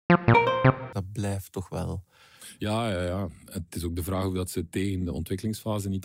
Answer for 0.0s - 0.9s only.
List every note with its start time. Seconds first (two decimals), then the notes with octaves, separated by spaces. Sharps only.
0.10 F3
0.28 A#2
0.35 A#4
0.47 C5
0.64 C3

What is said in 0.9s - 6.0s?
Dat blijft toch wel... Ja, ja, ja, het is ook de vraag of dat ze tegen de ontwikkelingsfase niet